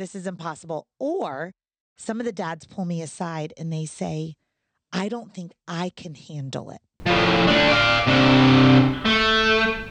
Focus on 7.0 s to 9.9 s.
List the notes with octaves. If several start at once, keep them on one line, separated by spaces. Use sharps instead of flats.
A2 F3
A3 D4
D5 F5
C3 D4
A3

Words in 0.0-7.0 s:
This is impossible. Or some of the dads pull me aside and they say, I don't think I can handle it